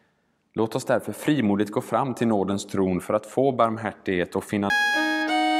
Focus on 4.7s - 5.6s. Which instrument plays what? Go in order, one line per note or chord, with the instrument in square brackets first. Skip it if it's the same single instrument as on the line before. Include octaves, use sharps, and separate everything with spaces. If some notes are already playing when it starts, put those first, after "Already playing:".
Already playing: [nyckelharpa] G#5
[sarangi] D#4
[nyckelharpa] F#5